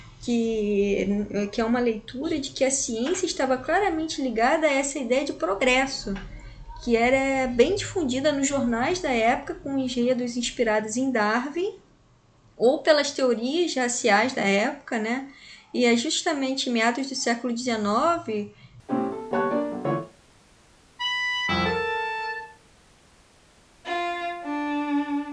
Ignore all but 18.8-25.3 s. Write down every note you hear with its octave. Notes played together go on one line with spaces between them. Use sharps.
A2 C3 C4 C#4 G4
A4
D#2 G3 B3 C#5 A5 F#6
A#3 D4 D5
B1
D3 E3 A3 D4 F4 C#5
B5
C2 F2 E4
A4 A#4 A5
F4
D4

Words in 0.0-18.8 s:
que, que é uma leitura de que a ciência estava claramente ligada a essa ideia de progresso, que era bem difundida nos jornais da época, com enredos inspirados em Darwin, ou pelas teorias raciais da época, né? E é justamente em meados do século XIX